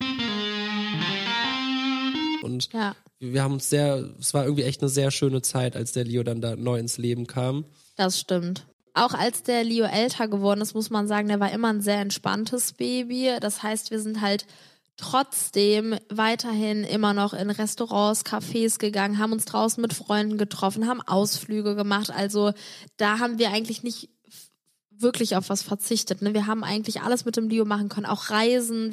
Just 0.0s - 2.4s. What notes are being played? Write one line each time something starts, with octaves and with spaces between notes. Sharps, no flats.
C4
A#3
G#3
D#3
F3
G3
A#3
C4
D#4